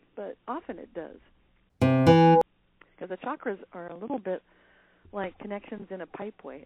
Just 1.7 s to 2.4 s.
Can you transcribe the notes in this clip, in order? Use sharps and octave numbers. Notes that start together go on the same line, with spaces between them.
C3
E3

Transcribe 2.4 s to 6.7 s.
because the chakras are a little bit like connections in a pipeway.